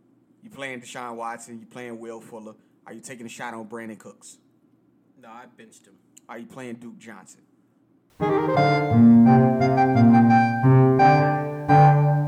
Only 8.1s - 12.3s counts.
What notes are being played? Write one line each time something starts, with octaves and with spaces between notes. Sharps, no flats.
D#3 G#4
G4
A#4
C5
D3 F5
A#2
C3 G5
C3 F5
G5
A#2 F5
G5
G5
C3
D3 G5
D3 G5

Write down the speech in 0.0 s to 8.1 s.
you playing Deshaun Watson, you playing Will Fuller. Are you taking a shot on Brandin Cooks? No, I benched him. Are you playing Duke Johnson?